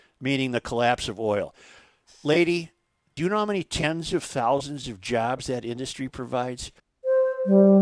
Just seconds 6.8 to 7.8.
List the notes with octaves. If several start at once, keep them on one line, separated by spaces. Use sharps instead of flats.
C5
G3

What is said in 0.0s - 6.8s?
meaning the collapse of oil. Lady, do you know how many tens of thousands of jobs that industry provides?